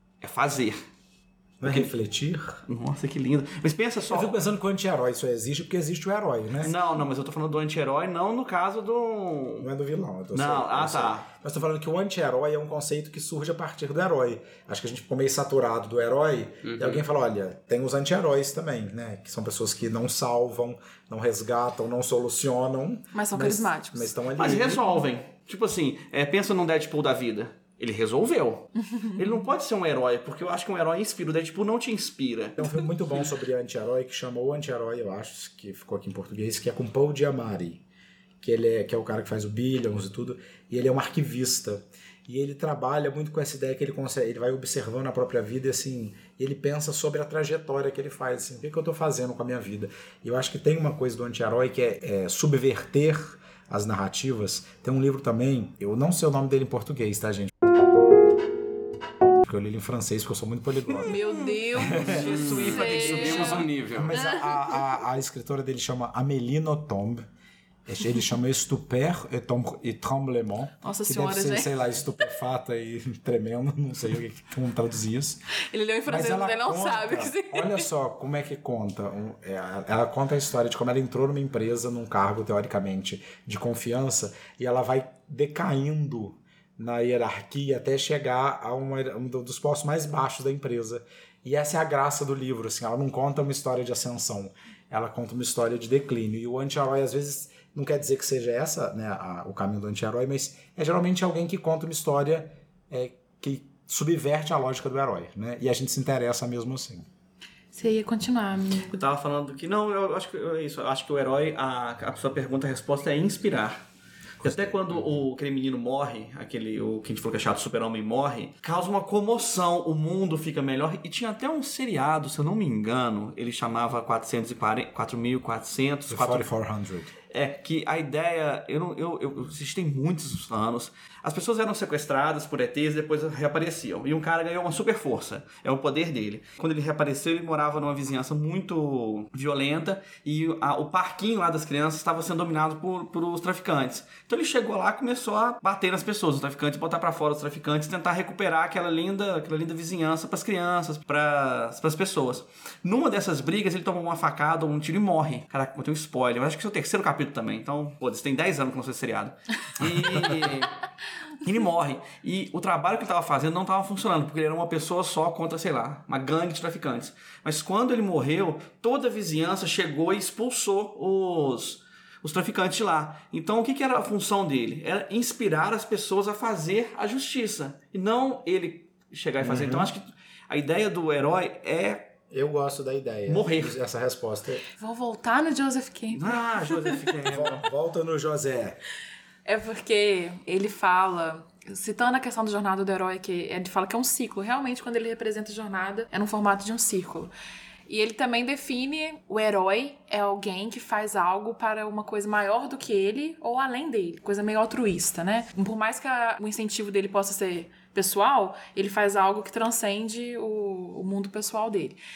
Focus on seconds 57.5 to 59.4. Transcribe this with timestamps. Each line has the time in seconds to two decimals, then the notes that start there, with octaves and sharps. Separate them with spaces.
57.62 F4
57.79 F#4
57.95 A#4
58.11 G#4
59.21 F#4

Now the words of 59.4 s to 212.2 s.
Porque eu li ele em francês, porque eu sou muito poliglota. Meu Deus! Subimos Deus. um nível. Mas a, a, a- a escritora dele chama Amélie Nothomb. Ele chama Tom- et Tremblement. Nossa que senhora, deve ser, gente. sei lá, estupefata e tremendo. Não sei o que, como traduzir isso. Ele leu em francês, mas ele não conta- sabe o que significa. Olha só como é que conta. um- é, ela conta a história de como ela entrou numa empresa, num cargo, teoricamente, de confiança, e ela vai decaindo na hierarquia até chegar a uma, um dos postos mais baixos da empresa. E essa é a graça do livro, assim, ela não conta uma história de ascensão, ela conta uma história de declínio. E o anti-herói, às vezes, não quer dizer que seja essa né, a, o caminho do anti-herói, mas é geralmente alguém que conta uma história é, que subverte a lógica do herói, né? E a gente se interessa mesmo assim. Você ia continuar, amigo. Eu tava falando que não, eu acho que é isso. Eu acho que o herói, a, a sua pergunta, a resposta é inspirar. Até quando o, aquele menino morre, aquele o que a gente falou que é chato, super-homem morre, causa uma comoção, o mundo fica melhor. E tinha até um seriado, se eu não me engano, ele chamava 440, 4400... 4400. É, que a ideia, eu não, eu, eu assisti tem muitos anos, as pessoas eram sequestradas por ETs e depois reapareciam. E um cara ganhou uma super força. É o poder dele. Quando ele reapareceu, ele morava numa vizinhança muito violenta e a, o parquinho lá das crianças estava sendo dominado por, por os traficantes. Então ele chegou lá começou a bater nas pessoas, os traficantes, botar para fora os traficantes, tentar recuperar aquela linda, aquela linda vizinhança para as crianças, para as pessoas. Numa dessas brigas, ele tomou uma facada ou um tiro e morre. Caraca, contei um spoiler. Eu acho que esse é o terceiro capítulo também. Então, pô, tem 10 anos que não foi seriado. E. Ele morre. E o trabalho que ele estava fazendo não estava funcionando, porque ele era uma pessoa só contra, sei lá, uma gangue de traficantes. Mas quando ele morreu, toda a vizinhança chegou e expulsou os, os traficantes lá. Então o que, que era a função dele? Era inspirar as pessoas a fazer a justiça. E não ele chegar e fazer. Então, uhum. Então acho que a ideia do herói é eu gosto da ideia. Morrer. Essa resposta. Vou voltar no Joseph Campbell. Ah, Joseph Campbell. Volta no José. É porque ele fala, citando a questão do jornada do herói, que ele fala que é um ciclo. Realmente, quando ele representa a jornada, é no formato de um círculo. E ele também define o herói é alguém que faz algo para uma coisa maior do que ele ou além dele, coisa meio altruísta, né? Por mais que a, o incentivo dele possa ser pessoal, ele faz algo que transcende o, o mundo pessoal dele.